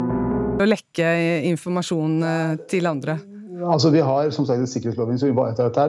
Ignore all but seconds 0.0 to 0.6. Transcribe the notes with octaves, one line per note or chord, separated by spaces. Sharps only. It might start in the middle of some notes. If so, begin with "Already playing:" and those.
Already playing: B2 F3 B3
C2
G#3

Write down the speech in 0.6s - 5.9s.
å lekke informasjon eh, til andre? Altså, vi har som sagt en som ivaretar dette.